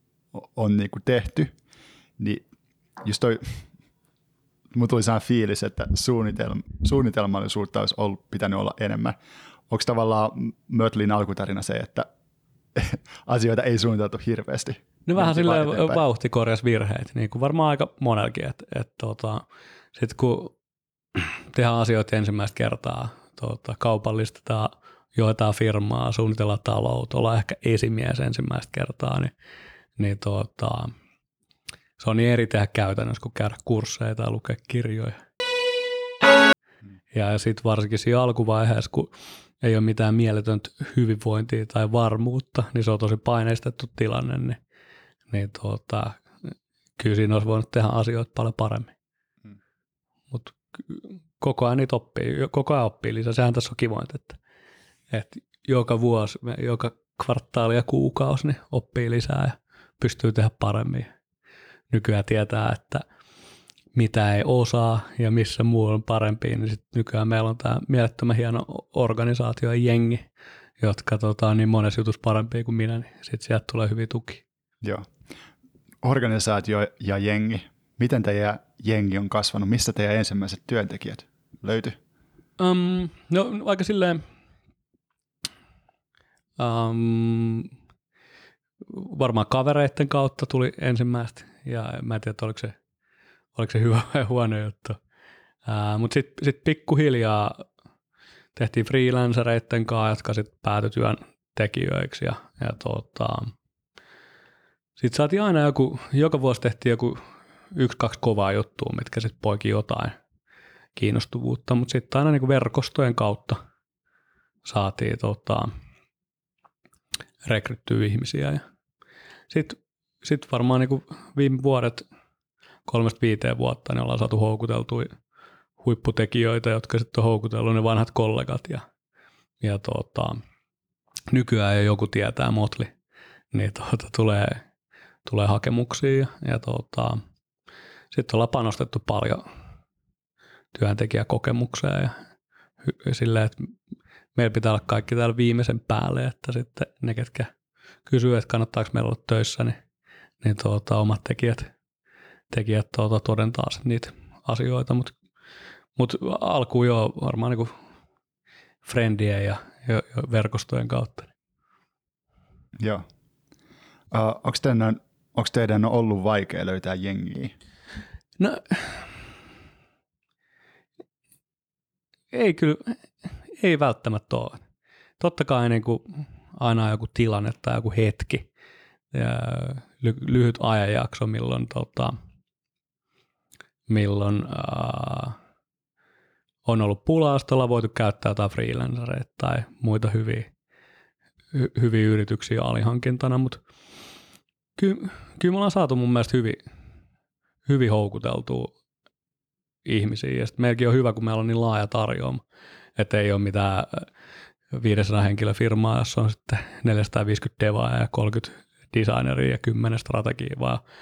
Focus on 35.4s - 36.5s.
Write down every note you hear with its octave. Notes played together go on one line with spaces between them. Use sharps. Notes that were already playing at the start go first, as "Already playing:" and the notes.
Already playing: B4
A3 C#4 G#4 B4 C#5